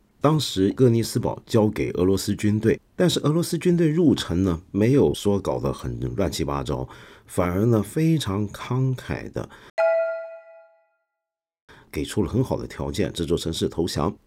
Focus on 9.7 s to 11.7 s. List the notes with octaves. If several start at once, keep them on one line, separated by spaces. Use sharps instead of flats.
E5 G#5 F6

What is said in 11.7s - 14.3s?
给出了很好的条件，这座城市投降。